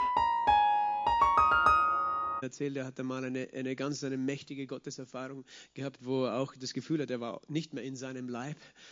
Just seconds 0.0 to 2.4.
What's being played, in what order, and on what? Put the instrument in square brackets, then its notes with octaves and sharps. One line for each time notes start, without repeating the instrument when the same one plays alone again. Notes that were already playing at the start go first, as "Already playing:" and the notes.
Already playing: [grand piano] B5
A#5
G#5
A#5
C#6
D#6
F6
D#6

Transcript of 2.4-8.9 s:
erzählt, der hat einmal eine, eine ganz eine mächtige Gotteserfahrung gehabt, wo er auch das Gefühl hat, er war nicht mehr in seinem Leib.